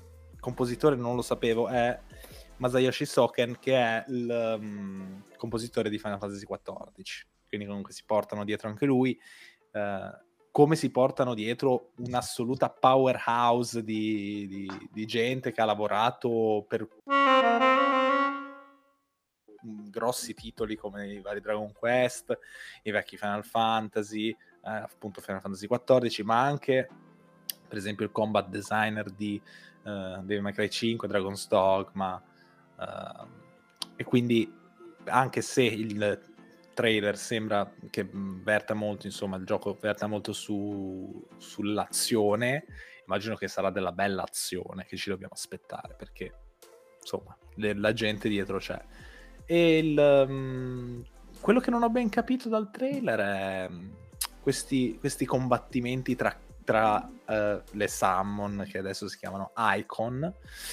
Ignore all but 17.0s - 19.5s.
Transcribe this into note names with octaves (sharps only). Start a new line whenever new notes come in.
C#4
C4
A#3
C4
C#4
C4
C#4